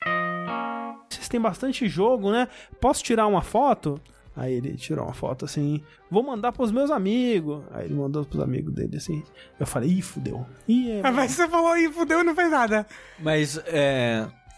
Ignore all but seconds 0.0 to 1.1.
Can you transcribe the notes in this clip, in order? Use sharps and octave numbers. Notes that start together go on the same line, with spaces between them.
E5
F3 D#5
A#3 C#4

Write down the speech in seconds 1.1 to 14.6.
vocês têm bastante jogo, né? Posso tirar uma foto? Aí ele tirou uma foto assim, vou mandar pros meus amigos. Aí ele mandou pros amigos dele assim. Eu falei, ih, fudeu. Ih, é, Mas você falou e fudeu e não fez nada. Mas, é.